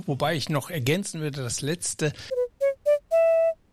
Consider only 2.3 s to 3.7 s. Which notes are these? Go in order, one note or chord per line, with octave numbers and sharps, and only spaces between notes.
C5
B4
C#5
D5
E5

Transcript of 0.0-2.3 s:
Wobei ich noch ergänzen würde, das letzte,